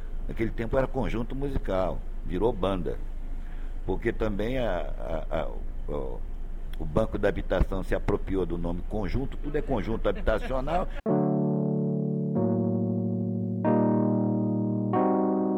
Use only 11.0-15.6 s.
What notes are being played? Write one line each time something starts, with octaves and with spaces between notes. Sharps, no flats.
D3 F#3 A3
A2 F#3 A#3
A#2 G3 A#3 D#4
G3 C4 D#4 F#4